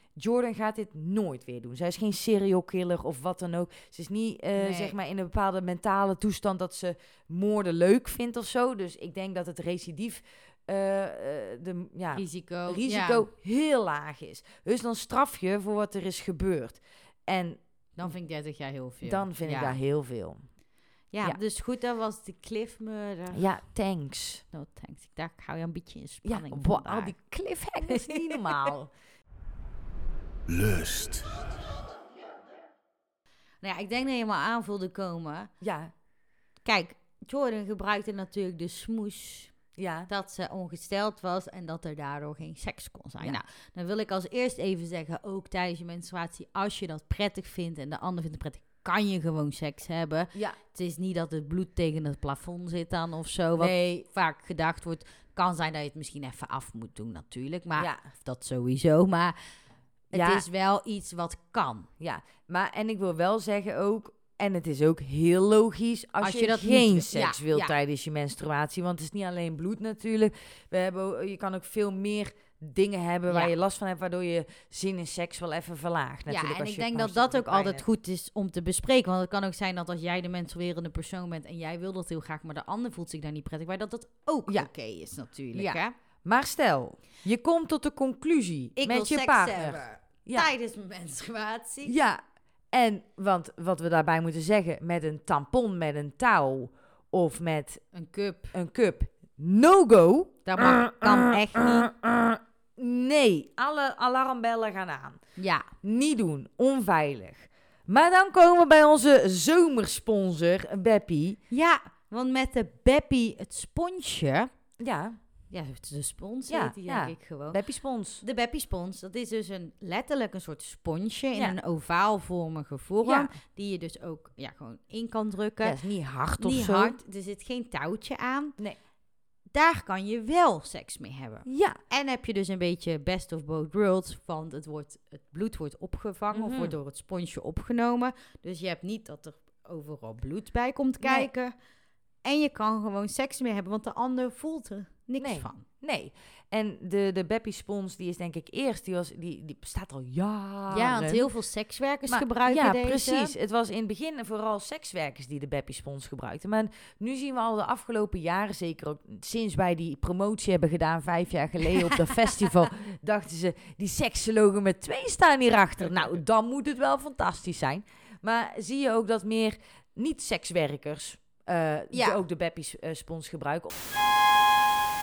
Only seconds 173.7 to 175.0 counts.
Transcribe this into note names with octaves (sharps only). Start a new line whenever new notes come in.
G#5 C6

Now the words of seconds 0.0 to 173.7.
Jordan gaat dit nooit weer doen. Zij is geen serial killer of wat dan ook. Ze is niet, eh, Nee. zeg maar, in een bepaalde mentale toestand dat ze moorden leuk vindt of zo. Dus ik denk dat het recidief, eh, eh, de, ja, risico. risico Ja, heel laag is. Dus dan straf je voor wat er is gebeurd. En dan vind ik 30 jaar heel veel. dan vind ja. ik daar heel veel. Ja, ja. dus goed, dat was de cliff murder. Ja, thanks. No thanks. Ik dacht, ik hou je een beetje in Ja, spanning vandaag. al die cliffhangers, niet normaal. Lust. Nou ja, ik denk dat je maar aan voelde komen. Ja, Kijk, Jordan gebruikte natuurlijk de smoes ja. dat ze ongesteld was en dat er daardoor geen seks kon zijn. Ja. Nou, dan wil ik als eerst even zeggen, ook tijdens je menstruatie, als je dat prettig vindt en de ander vindt het prettig, kan je gewoon seks hebben. Ja, Het is niet dat het bloed tegen het plafond zit dan of zo, wat nee. vaak gedacht wordt. Kan zijn dat je het misschien even af moet doen natuurlijk, maar Ja. dat sowieso, maar het Ja. is wel iets wat kan. Ja, maar en ik wil wel zeggen ook, en het is ook heel logisch als, Als je, je dat geen niet- seks ja, wilt tijdens je menstruatie, want het is niet alleen bloed natuurlijk. We hebben, je kan ook veel meer dingen hebben waar Ja. je last van hebt, waardoor je zin in seks wel even verlaagt. Natuurlijk, ja, en ik denk dat dat ook altijd hebt. goed is om te bespreken. Want het kan ook zijn dat als jij de menstruerende persoon bent en jij wil dat heel graag, maar de ander voelt zich daar niet prettig bij, dat dat ook Ja. oké is natuurlijk. Ja. Hè? Maar stel, je komt tot de conclusie Ik met je seks partner. hebben Ja. tijdens mijn menstruatie. Ja, en want wat we daarbij moeten zeggen, met een tampon, met een touw of met Een cup. een cup, no-go. Dat mag, kan echt niet. Nee, alle alarmbellen gaan aan. Ja, Niet doen, onveilig. Maar dan komen we bij onze zomersponsor, Beppie. ja, want met de Beppie het sponsje... Ja, Ja, het is de spons Ja, heet die ja. denk ik gewoon. Beppie Spons. De Beppie spons, dat is dus een, letterlijk een soort sponsje in Ja. een ovaalvormige vorm. Die je dus ook ja, gewoon in kan drukken. Ja, is niet hard of Niet zo. hard, er zit geen touwtje aan. Nee. Daar kan je wel seks mee hebben. Ja, En heb je dus een beetje best of both worlds, want het, wordt, het bloed wordt opgevangen of Mhm. wordt door het sponsje opgenomen. Dus je hebt niet dat er overal bloed bij komt Nee. kijken. En je kan gewoon seks mee hebben, want de ander voelt er niks Nee. van. Nee. En de, de Beppie Spons, die is denk ik eerst, die, was, die, die bestaat al jaren. Ja, want heel veel sekswerkers Maar- gebruiken ja, deze. precies. Het was in het begin vooral sekswerkers die de Beppie Spons gebruikten. Maar nu zien we al de afgelopen jaren, zeker ook sinds wij die promotie hebben gedaan vijf jaar geleden op dat festival, dachten ze, die seksologen met twee staan hierachter. Nou, dan moet het wel fantastisch zijn. Maar zie je ook dat meer niet-sekswerkers eh, Ja. die ook de Beppie eh, Spons gebruiken.